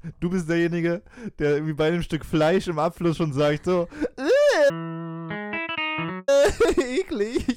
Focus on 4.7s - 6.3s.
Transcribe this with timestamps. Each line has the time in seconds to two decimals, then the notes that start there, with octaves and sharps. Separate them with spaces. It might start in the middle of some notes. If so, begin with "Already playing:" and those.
Already playing: E3
5.30 G#3
5.53 E4
5.69 E4
5.78 D#4
5.98 E3
6.08 F#3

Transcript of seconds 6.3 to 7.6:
eklig.